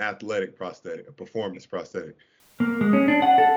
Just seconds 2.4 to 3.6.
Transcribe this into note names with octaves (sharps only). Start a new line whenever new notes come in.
A#3
G#3
C#4
D4
F#5
A4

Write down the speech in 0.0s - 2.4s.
athletic prosthetic, a performance prosthetic